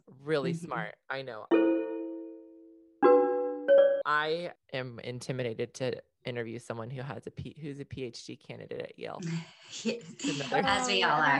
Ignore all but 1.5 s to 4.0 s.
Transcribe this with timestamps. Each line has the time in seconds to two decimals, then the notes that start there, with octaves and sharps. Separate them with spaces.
1.51 E4 A4 C5 E5
3.03 D4 F#4 B4
3.68 C#5
3.78 D5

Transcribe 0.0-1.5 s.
Really mm-hmm. smart. I know.